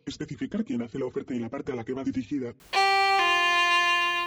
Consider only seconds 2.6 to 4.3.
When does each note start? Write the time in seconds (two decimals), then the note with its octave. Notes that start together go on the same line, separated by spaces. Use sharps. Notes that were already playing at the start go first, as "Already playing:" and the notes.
2.73 G4
3.19 F4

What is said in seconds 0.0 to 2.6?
Especificar quién hace la oferta y la parte a la que va dirigida.